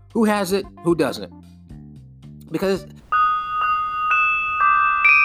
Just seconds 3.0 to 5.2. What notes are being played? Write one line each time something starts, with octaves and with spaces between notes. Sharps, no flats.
D#6 F#6
D#6 F#6
D#6 F#6 E7
D6 G6
D7
D#7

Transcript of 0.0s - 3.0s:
who has it, who doesn't? Because